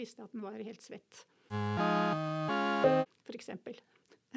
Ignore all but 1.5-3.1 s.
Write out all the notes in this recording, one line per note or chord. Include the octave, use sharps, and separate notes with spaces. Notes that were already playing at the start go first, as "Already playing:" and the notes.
Already playing: G#2
F3 G#3 D#4
D#3
G#3 C#4 F4
D#3 C4